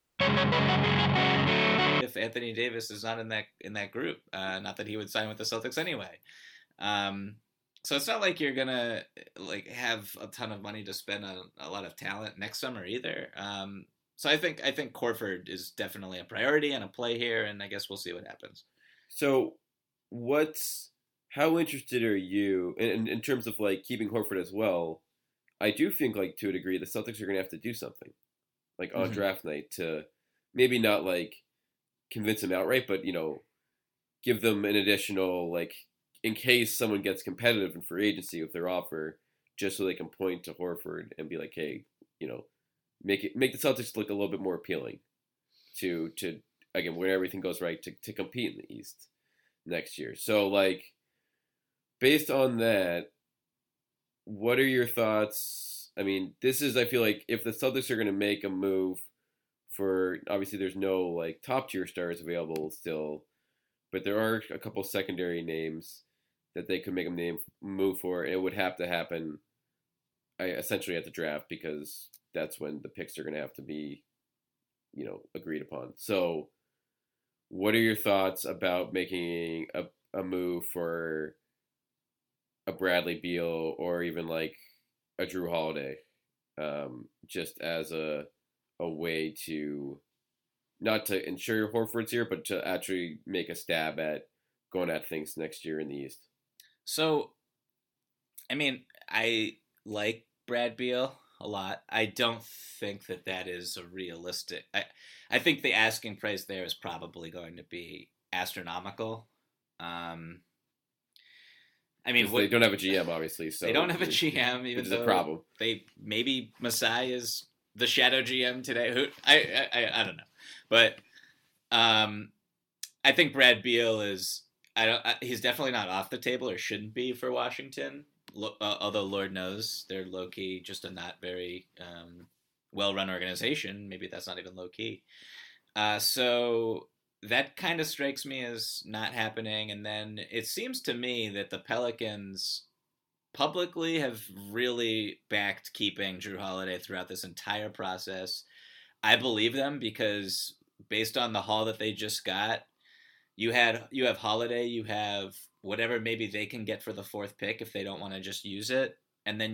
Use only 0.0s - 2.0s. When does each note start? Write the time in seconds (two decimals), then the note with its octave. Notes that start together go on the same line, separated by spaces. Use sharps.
0.20 F#2 C#3 G#3 C#5
0.37 C#5
0.52 F#2 C#3 G#3 B4
0.68 F#4
0.83 F#2 C#3 G#3 G#4
0.99 G#4
1.15 F#2 C#3 G#3 F#4
1.47 D3 F#3 A3
1.78 D3 F#3 A3 F#4